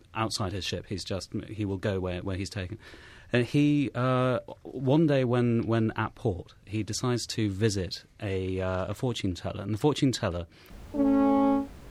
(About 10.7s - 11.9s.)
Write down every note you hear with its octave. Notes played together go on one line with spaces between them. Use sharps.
A3 C#4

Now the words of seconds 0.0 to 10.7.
outside his ship. He's just he will go where where he's taken. And he uh, one day when when at port, he decides to visit a uh, a fortune teller, and the fortune teller